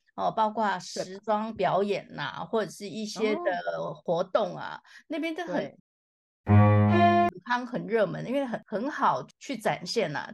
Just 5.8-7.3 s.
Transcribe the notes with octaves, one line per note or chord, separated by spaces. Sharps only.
G#2
F4